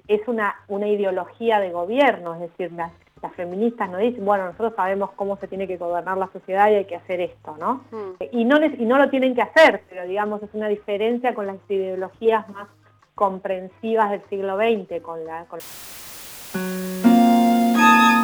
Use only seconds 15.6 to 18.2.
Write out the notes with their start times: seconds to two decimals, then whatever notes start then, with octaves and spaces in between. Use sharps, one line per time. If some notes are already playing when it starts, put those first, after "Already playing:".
16.54 F#3
17.04 A#3 C4 F4 F5
17.76 D#4 A5 D#6 G#6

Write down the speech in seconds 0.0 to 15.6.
es una, una ideología de gobierno, es decir, las, feministas no dicen, bueno, nosotros sabemos cómo se tiene que gobernar la sociedad y hay que hacer esto, ¿no? Mm. Y, no y no lo tienen que hacer, pero digamos, es una diferencia con las ideologías más comprensivas del siglo XX, con la, con